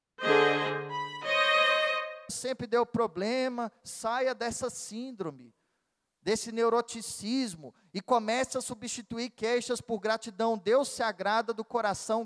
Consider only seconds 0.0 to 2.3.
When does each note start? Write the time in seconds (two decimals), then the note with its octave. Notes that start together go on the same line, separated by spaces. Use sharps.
0.23 D3 G#4 C5 D#5
0.91 B5
1.24 C5 C#5 D#5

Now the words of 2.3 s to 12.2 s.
sempre deu problema. Saia dessa síndrome, desse neuroticismo e comece a substituir queixas por gratidão. Deus se agrada do coração